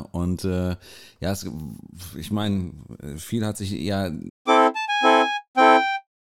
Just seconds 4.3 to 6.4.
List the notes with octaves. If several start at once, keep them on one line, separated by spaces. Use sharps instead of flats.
C4 E4 A4 D6
A5
G#5
C4 E4 A4
C4 E4 A4 G5